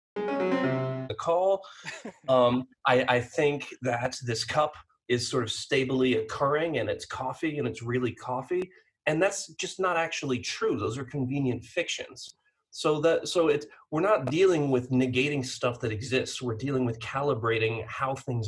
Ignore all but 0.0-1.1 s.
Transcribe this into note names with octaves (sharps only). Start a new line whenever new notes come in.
G#3
C#4
F#3
C4
C3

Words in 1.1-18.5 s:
the call. Um, I, I think that this cup is sort of stably occurring and it's coffee and it's really coffee. And that's just not actually true. Those are convenient fictions. So that so it we're not dealing with negating stuff that exists. We're dealing with calibrating how things